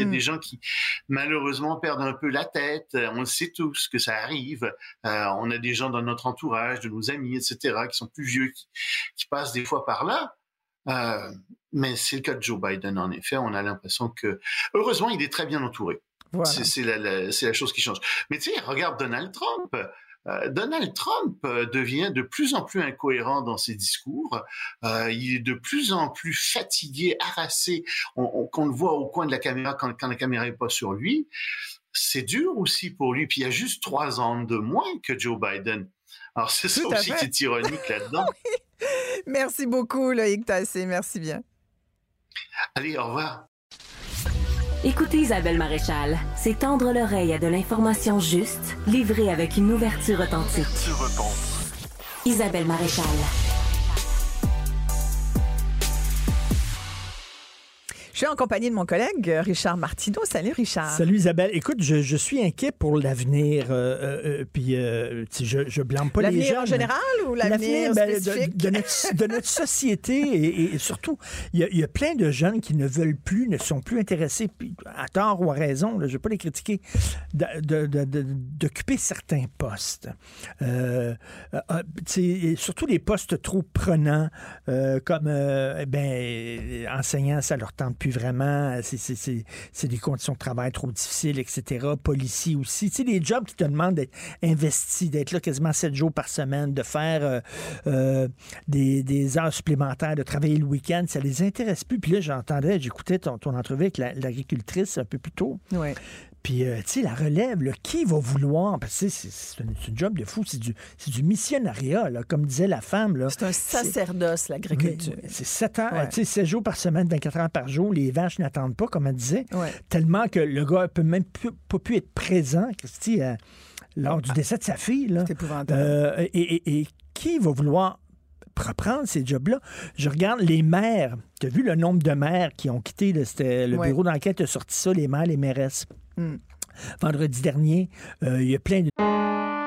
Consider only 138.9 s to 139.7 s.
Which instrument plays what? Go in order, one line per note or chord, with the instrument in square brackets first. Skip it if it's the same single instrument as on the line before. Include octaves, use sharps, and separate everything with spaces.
[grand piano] G#3 [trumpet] D4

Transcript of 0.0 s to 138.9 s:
y a mm. des gens qui malheureusement perdent un peu la tête. On le sait tous que ça arrive. Euh, on a des gens dans notre entourage, de nos amis, etc., qui sont plus vieux, qui, qui passent des fois par là. Euh, mais c'est le cas de Joe Biden, en effet. On a l'impression que, heureusement, il est très bien entouré. C'est la, la, chose qui change. Mais tu sais, regarde Donald Trump. Euh, Donald Trump euh, devient de plus en plus incohérent dans ses discours. Euh, il est de plus en plus fatigué, harassé. On, qu'on le voit au coin de la caméra quand, quand la caméra est pas sur lui. C'est dur aussi pour lui. Puis il y a juste trois ans de moins que Joe Biden. Alors c'est ça aussi qui est ironique là-dedans. Merci beaucoup, Loïc Tassé. Merci bien. Allez, au revoir. Écoutez Isabelle Maréchal, c'est tendre l'oreille à de l'information juste, livrée avec une ouverture authentique. Isabelle Maréchal. Je suis en compagnie de mon collègue euh, Richard Martineau. Salut Richard. Salut Isabelle. Écoute, je, je suis inquiet pour l'avenir. Euh, euh, euh puis euh, je, je blâme pas les gens. en général ou l'avenir ben, de, de, notre, de notre société et, et surtout, il y, a, y, a plein de jeunes qui ne veulent plus, ne sont plus intéressés, puis à tort ou à raison, je ne vais pas les critiquer, d'occuper certains postes. Euh, surtout les postes trop prenants, comme ben enseignants, ça leur tente plus vraiment, c'est des conditions de travail trop difficiles, etc. Policiers aussi. Tu sais, des jobs qui te demandent d'être investi, d'être là quasiment sept jours par semaine, de faire euh, euh, des, heures supplémentaires, de travailler le week-end, ça les intéresse plus. Puis là, j'entendais, j'écoutais ton, ton entrevue avec l'agricultrice un peu plus tôt. Ouais. Puis, euh, tu sais, la relève, qui va vouloir? Parce que c'est un, job de fou, c'est du, du missionnariat, là, comme disait la femme. C'est un sacerdoce, l'agriculture. c'est 7 ans, tu sais, 7 jours par semaine, 24 heures par jour. Les vaches n'attendent pas, comme elle disait. Tellement que le gars peut même pas pu être présent, Christy, euh, lors du ah. décès de sa fille. C'est épouvantable. Euh, et, qui va vouloir reprendre ces jobs-là. Je regarde les maires. Tu as vu le nombre de maires qui ont quitté le, bureau d'enquête a sorti ça, les maires, les mairesses. Hmm. Vendredi dernier, euh, il y a plein de